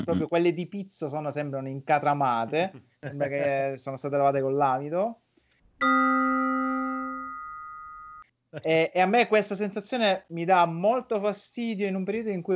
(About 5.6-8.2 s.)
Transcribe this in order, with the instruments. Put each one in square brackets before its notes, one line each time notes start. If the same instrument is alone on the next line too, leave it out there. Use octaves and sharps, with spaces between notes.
[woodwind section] C4 [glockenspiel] D#6 F6 B6